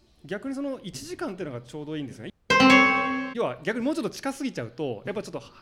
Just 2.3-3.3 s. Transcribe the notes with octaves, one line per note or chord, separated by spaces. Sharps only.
C5
C4
C#5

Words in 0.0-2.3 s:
逆にその1時間っていうのがちょうどいいんですよね。